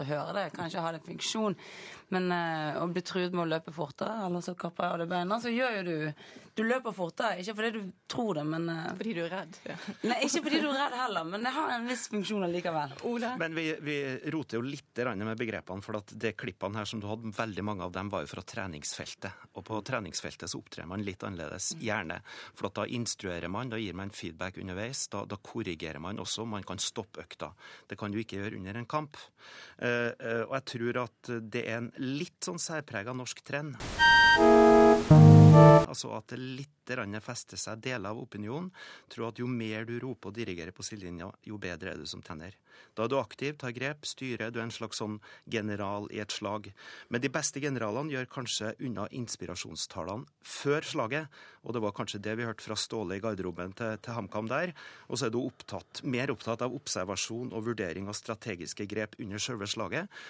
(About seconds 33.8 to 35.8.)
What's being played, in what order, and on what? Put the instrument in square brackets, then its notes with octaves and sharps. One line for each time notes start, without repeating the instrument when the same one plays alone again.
[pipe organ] A#5 G6
A#3 E4 G#4
[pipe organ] G#2 A#3 [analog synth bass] D#3
[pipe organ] E4 A4 D5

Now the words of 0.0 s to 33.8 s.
å høre det. Kan ikke ha det funksjon. Men uh, å bli truet med å løpe fortere, eller så kapper jeg av deg beina, så gjør jo du Du løper fortere, ikke fordi du tror det, men uh, Fordi du er redd? Ja. Nei, ikke fordi du er redd heller, men det har en viss funksjon allikevel. Ole? Men vi, vi roter jo litt med begrepene, for at de klippene her som du hadde, veldig mange av dem var jo fra treningsfeltet. Og på treningsfeltet så opptrer man litt annerledes, gjerne. For da instruerer man, da gir man feedback underveis. Da, da korrigerer man også, man kan stoppe økta. Det kan du ikke gjøre under en kamp. Uh, uh, og jeg tror at det er en litt sånn særprega norsk trend.